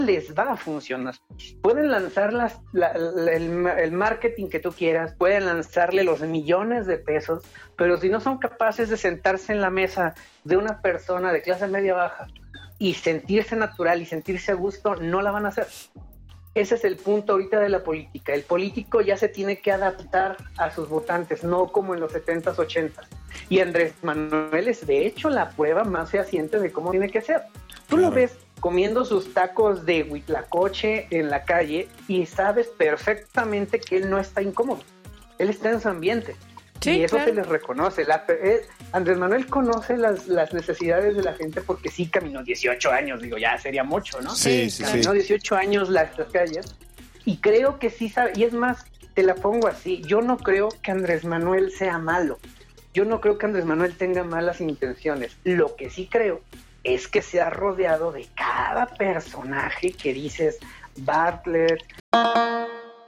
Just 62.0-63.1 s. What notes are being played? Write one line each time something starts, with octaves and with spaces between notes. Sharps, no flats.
A#3
A#3
A#3